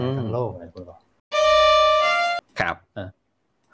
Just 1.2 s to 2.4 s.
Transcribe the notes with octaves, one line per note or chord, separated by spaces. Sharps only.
D5 D#5
F5